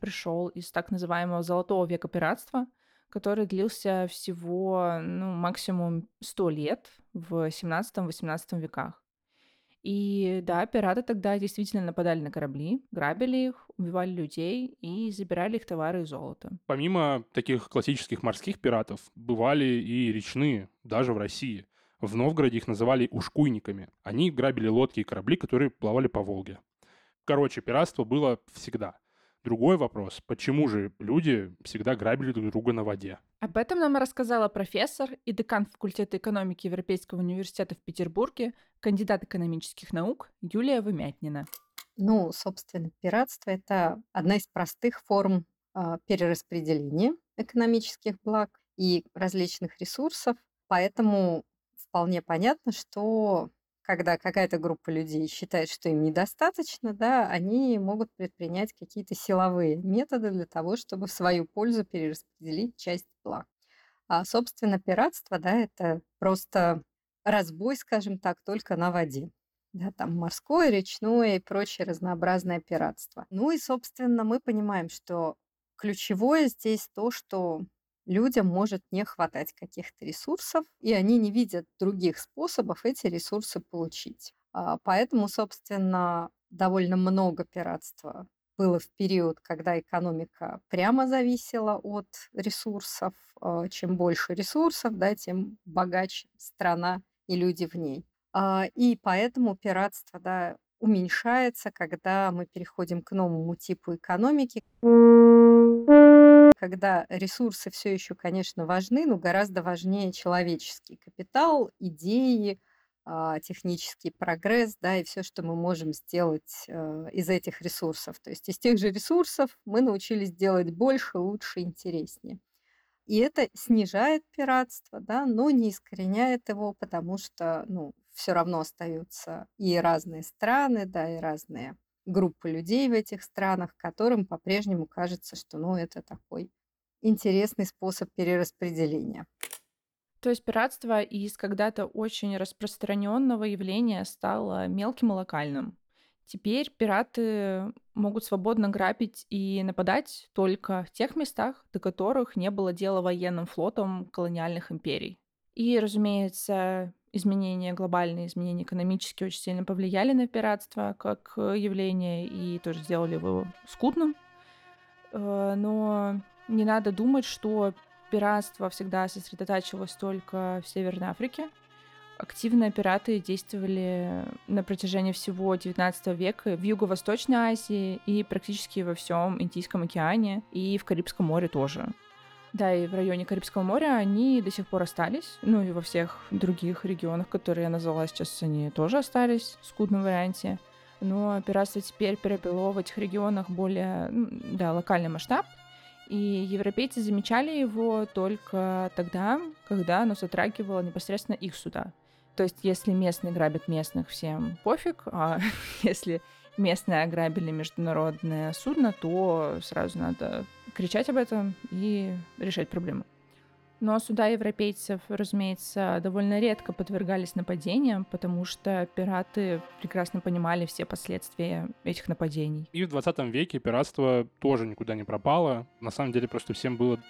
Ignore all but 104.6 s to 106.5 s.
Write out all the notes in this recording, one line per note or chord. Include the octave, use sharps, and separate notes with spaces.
A#3
D4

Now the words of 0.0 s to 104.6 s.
пришел из так называемого золотого века пиратства, который длился всего ну, максимум 100 лет в 17-18 веках. И да, пираты тогда действительно нападали на корабли, грабили их, убивали людей и забирали их товары и золото. Помимо таких классических морских пиратов, бывали и речные, даже в России– в Новгороде их называли ушкуйниками. Они грабили лодки и корабли, которые плавали по Волге. Короче, пиратство было всегда. Другой вопрос, почему же люди всегда грабили друг друга на воде? Об этом нам рассказала профессор и декан факультета экономики Европейского университета в Петербурге, кандидат экономических наук Юлия Вымятнина. Ну, собственно, пиратство– это одна из простых форм э, перераспределения экономических благ и различных ресурсов. Поэтому вполне понятно, что когда какая-то группа людей считает, что им недостаточно, да, они могут предпринять какие-то силовые методы для того, чтобы в свою пользу перераспределить часть благ. А, собственно, пиратство, да, это просто разбой, скажем так, только на воде. Да, там морское, речное и прочее разнообразное пиратство. Ну и, собственно, мы понимаем, что ключевое здесь то, что людям может не хватать каких-то ресурсов, и они не видят других способов эти ресурсы получить. А, поэтому, собственно, довольно много пиратства было в период, когда экономика прямо зависела от ресурсов. А, чем больше ресурсов, да, тем богаче страна и люди в ней. А, и поэтому пиратство да, уменьшается, когда мы переходим к новому типу экономики,